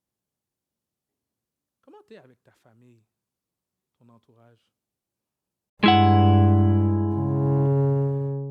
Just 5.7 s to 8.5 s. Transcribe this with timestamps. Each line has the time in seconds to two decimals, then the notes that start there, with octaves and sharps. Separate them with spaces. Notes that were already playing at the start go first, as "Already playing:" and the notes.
5.84 G2 G#3 E4 F#5
7.15 C#3